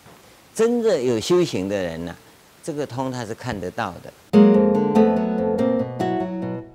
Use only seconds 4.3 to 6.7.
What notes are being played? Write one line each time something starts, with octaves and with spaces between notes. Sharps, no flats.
F#3 G#3 A#3
F2
D3
F2 A3 B3
F#3
F2
B2 A#3 C4
B2
F#3 E4 F#4
F#3
B2